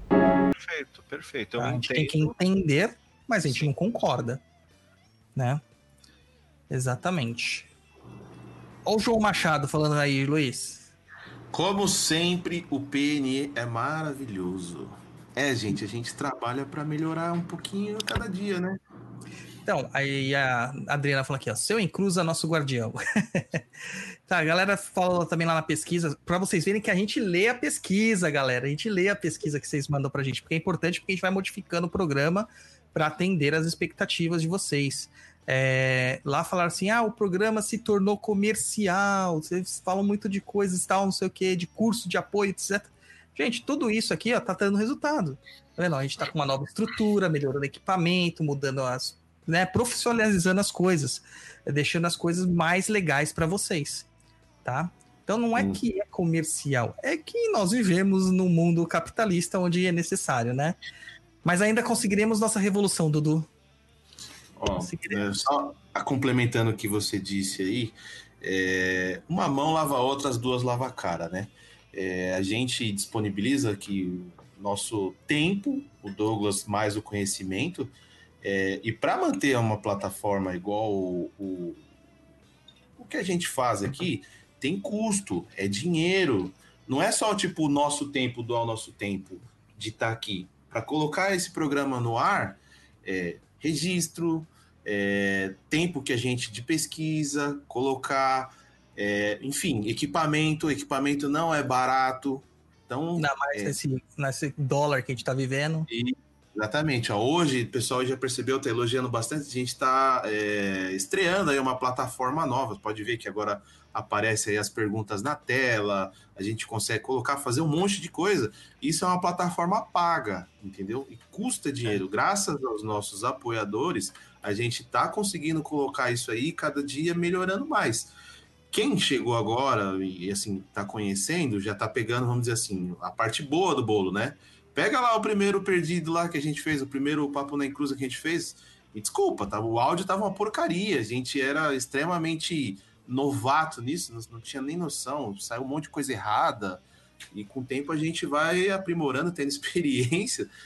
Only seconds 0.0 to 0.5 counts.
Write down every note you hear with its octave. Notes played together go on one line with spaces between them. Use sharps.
F#3 C#4 G#4 C#5 E5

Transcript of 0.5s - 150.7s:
Perfeito, perfeito. Tá? a gente tem que entender, mas a gente Sim. não concorda. Né? Exatamente. Olha o João Machado falando aí, Luiz. Como sempre, o PNE é maravilhoso. É, gente, a gente trabalha para melhorar um pouquinho cada dia, né? Então, aí a Adriana falou aqui, ó, seu encruza nosso guardião. tá, a galera fala também lá na pesquisa, para vocês verem que a gente lê a pesquisa, galera, a gente lê a pesquisa que vocês mandam pra gente, porque é importante porque a gente vai modificando o programa para atender as expectativas de vocês. É, lá falaram assim, ah, o programa se tornou comercial, vocês falam muito de coisas tal, não sei o que, de curso, de apoio, etc. Gente, tudo isso aqui, ó, tá dando resultado. Tá vendo? A gente tá com uma nova estrutura, melhorando equipamento, mudando as né, profissionalizando as coisas, deixando as coisas mais legais para vocês, tá? Então não é hum. que é comercial, é que nós vivemos num mundo capitalista onde é necessário, né? Mas ainda conseguiremos nossa revolução, Dudu. Ó, é, só complementando o que você disse aí, é, uma mão lava a outra, as duas lava a cara, né? É, a gente disponibiliza aqui nosso tempo, o Douglas mais o conhecimento, é, e para manter uma plataforma igual o, o, o, que a gente faz aqui, tem custo, é dinheiro. Não é só tipo o nosso tempo, doar o nosso tempo de estar tá aqui. Para colocar esse programa no ar, é, registro, é, tempo que a gente de pesquisa, colocar, é, enfim, equipamento. Equipamento não é barato. Então, Ainda mais é, nesse, nesse dólar que a gente tá vivendo. e- exatamente. Ó, hoje, o pessoal já percebeu, tá elogiando bastante. A gente está é, estreando aí uma plataforma nova. Pode ver que agora aparece aí as perguntas na tela. A gente consegue colocar, fazer um monte de coisa. Isso é uma plataforma paga, entendeu? E custa dinheiro. Graças aos nossos apoiadores, a gente está conseguindo colocar isso aí cada dia melhorando mais. Quem chegou agora e assim tá conhecendo, já tá pegando, vamos dizer assim, a parte boa do bolo, né? Pega lá o primeiro perdido lá que a gente fez, o primeiro papo na Encruza que a gente fez. E desculpa, tá? o áudio tava uma porcaria. A gente era extremamente novato nisso, não, não tinha nem noção. Saiu um monte de coisa errada. E com o tempo a gente vai aprimorando, tendo experiência